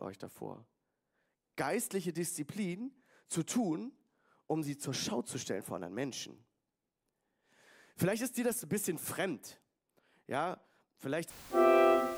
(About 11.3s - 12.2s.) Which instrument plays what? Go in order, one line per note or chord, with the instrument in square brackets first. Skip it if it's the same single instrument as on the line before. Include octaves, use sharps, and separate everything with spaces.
[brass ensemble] B3 C4 F4 G4 E5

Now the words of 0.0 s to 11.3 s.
euch davor, geistliche Disziplin zu tun, um sie zur Schau zu stellen vor anderen Menschen. Vielleicht ist dir das ein bisschen fremd. Ja, vielleicht